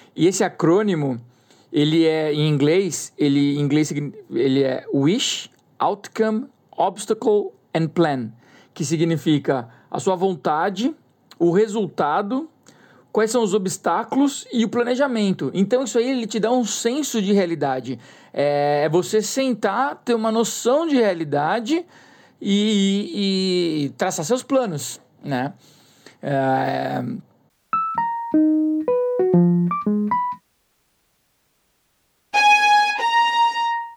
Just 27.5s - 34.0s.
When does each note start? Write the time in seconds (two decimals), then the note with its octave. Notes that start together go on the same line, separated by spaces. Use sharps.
27.73 E6
27.98 A#5
28.34 D#4
28.88 B4
29.19 F#4
29.34 F3
29.71 D6
29.87 G#3
30.11 B5
32.35 G#5
33.00 A#5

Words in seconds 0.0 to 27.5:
E esse acrônimo, ele é em inglês, ele em inglês ele é Wish, Outcome, Obstacle and Plan, que significa a sua vontade, o resultado, quais são os obstáculos e o planejamento. Então isso aí ele te dá um senso de realidade. É, é você sentar, ter uma noção de realidade e, e traçar seus planos, né? É,